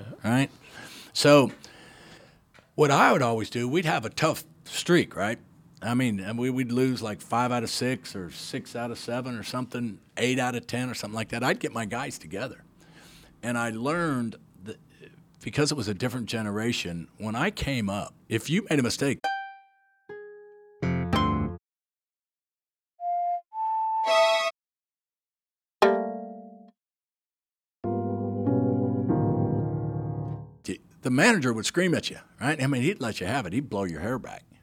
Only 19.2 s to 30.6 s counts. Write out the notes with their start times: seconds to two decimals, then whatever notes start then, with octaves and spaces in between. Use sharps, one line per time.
19.24 G5
20.09 G#4
20.82 F2 C3 C#7
21.13 D2 G2 D3 C4 C6 A#6
23.00 F5
23.53 A5
24.07 E5 C#6 D#6
25.82 G3 A3 A#3
27.84 G#2 G3 A#3 B3 F4
28.45 B2 C#4
29.09 D1 D#3 F3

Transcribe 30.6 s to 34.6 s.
the- the manager would scream at you, right? I mean, he'd let you have it. He'd blow your hair back.